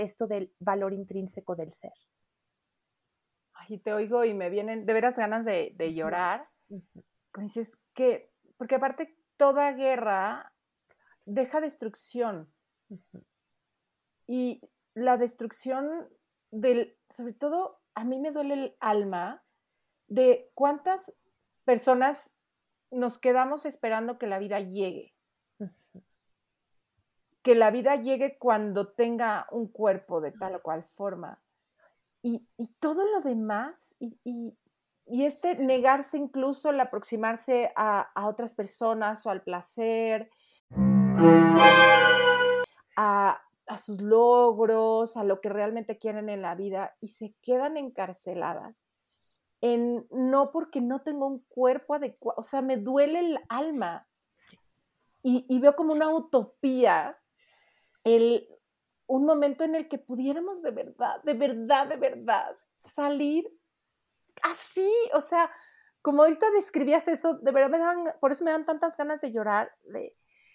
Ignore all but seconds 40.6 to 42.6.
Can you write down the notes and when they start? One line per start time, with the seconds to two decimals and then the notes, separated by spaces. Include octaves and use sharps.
40.73 C2
41.18 E3
41.58 C5 D#5 G#5 C6 D6 G6
41.93 B4 F#6